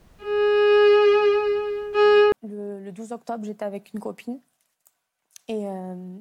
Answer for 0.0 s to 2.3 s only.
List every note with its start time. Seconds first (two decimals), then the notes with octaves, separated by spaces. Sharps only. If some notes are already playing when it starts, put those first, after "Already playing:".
0.24 G#4
1.94 G#4